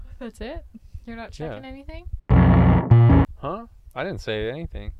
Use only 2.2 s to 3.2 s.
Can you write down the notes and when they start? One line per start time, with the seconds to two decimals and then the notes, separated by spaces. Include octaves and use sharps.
2.30 B1 F2
2.91 A#2
3.09 A#1 E2 C#4